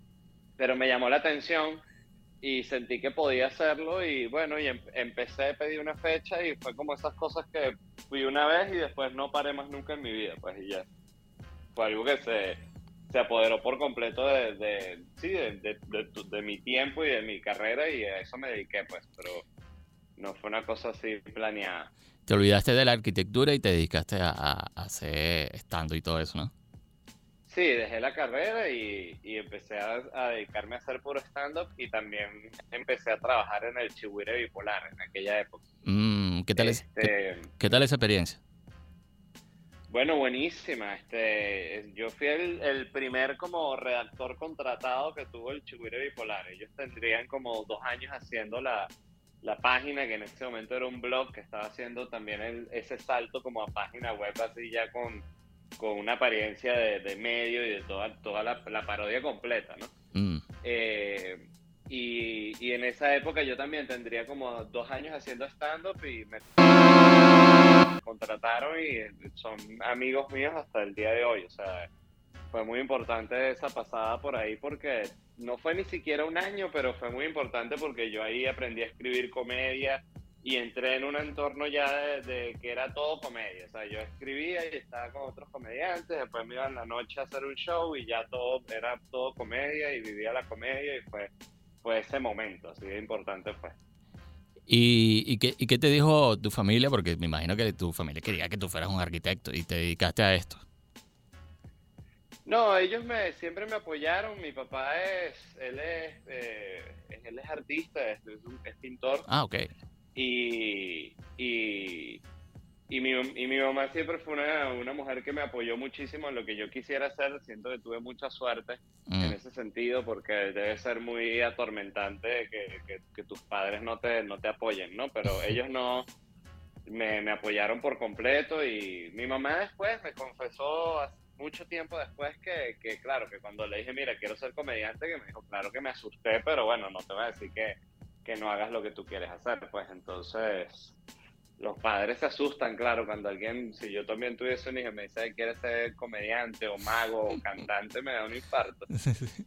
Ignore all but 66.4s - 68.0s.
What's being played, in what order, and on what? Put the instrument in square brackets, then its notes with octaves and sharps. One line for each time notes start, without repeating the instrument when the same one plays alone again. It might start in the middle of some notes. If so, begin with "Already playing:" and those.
[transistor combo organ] F3 C4 C#4 E4